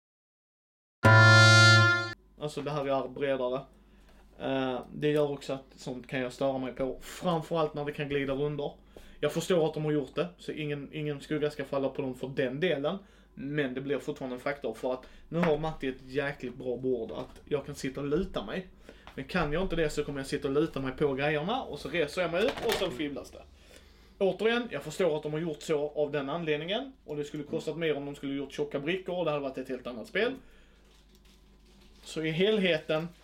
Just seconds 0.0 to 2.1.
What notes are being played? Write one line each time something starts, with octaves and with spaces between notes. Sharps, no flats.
A2 F4